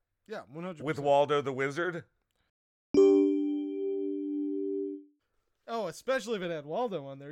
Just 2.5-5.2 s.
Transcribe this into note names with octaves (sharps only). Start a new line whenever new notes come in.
D4 G4